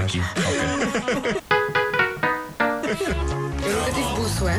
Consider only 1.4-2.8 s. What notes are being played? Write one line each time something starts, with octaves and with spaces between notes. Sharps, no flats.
G#4 B4
G#4 B4
B4
F#4 A#4
B3 D#4
A#3 D4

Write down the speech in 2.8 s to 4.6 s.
Eu nunca tive buço, é?